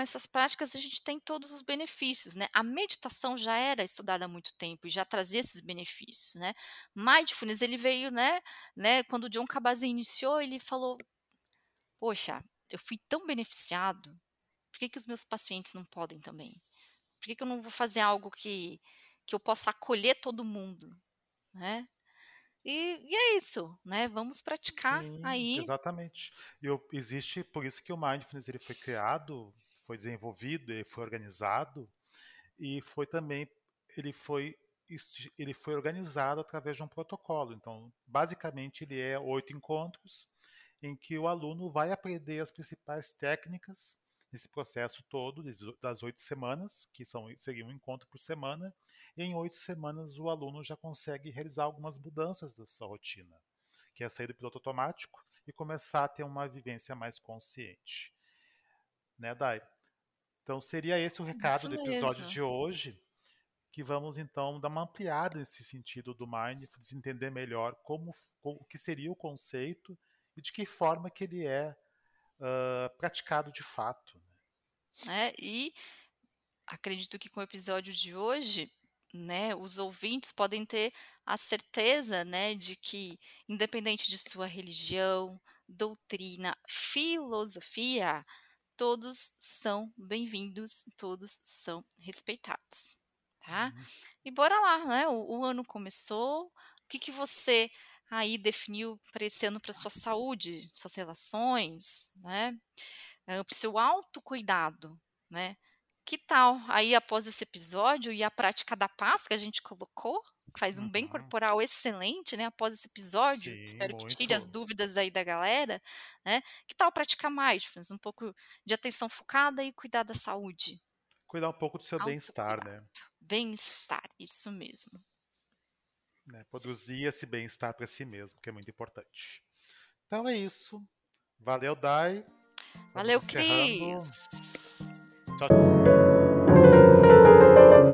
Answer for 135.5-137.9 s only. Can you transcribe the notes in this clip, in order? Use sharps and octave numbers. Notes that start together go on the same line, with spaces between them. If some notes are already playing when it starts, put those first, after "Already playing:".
Already playing: G1 F#2 C#3 E3 A3 C#5 D#5
B4 C#5
G1 F2 C#3 F#3 C#5
C5
B4
A#4 C5
A#4
A4 B4
G#4 A#4
A#4 C5
C5 D5
C5 D5
C#3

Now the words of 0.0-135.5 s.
essas práticas, a gente tem todos os benefícios, né? A meditação já era estudada há muito tempo e já trazia esses benefícios, né? Mindfulness, ele veio, né, né, quando o John Kabat-Zinn iniciou, ele falou: "Poxa, eu fui tão beneficiado, por que que os meus pacientes não podem também? Por que que eu não vou fazer algo que que eu possa acolher todo mundo?", né? E, e, é isso, né? Vamos praticar Sim, aí. Exatamente. E existe, por isso que o Mindfulness ele foi criado, foi desenvolvido, ele foi organizado e foi também ele foi ele foi organizado através de um protocolo. Então, basicamente, ele é oito encontros em que o aluno vai aprender as principais técnicas nesse processo todo das oito semanas, que são, seria um encontro por semana, e em oito semanas o aluno já consegue realizar algumas mudanças da sua rotina, que é sair do piloto automático e começar a ter uma vivência mais consciente. Né, Dai? Então seria esse o recado Isso do episódio mesmo. de hoje, que vamos então dar uma ampliada nesse sentido do mindfulness, entender melhor como, como o que seria o conceito e de que forma que ele é uh, praticado de fato. Né? É, e acredito que com o episódio de hoje, né, os ouvintes podem ter a certeza, né, de que independente de sua religião, doutrina, filosofia, todos são bem-vindos, todos são respeitados, tá? Uhum. E bora lá, né? O, o ano começou. O que, que você aí definiu para esse ano para sua saúde, suas relações, né? Eh, para o seu autocuidado, né? Que tal aí após esse episódio e a prática da paz que a gente colocou, que faz um bem uhum. corporal excelente, né? Após esse episódio, Sim, espero muito. que tire as dúvidas aí da galera, né? Que tal praticar mindfulness, um pouco de atenção focada e cuidar da saúde? Cuidar um pouco do seu bem-estar, né? Bem-estar, isso mesmo né, produzir esse bem-estar para si mesmo, que é muito importante. Então é isso. Valeu, Dai. Valeu, Cris. Tchau,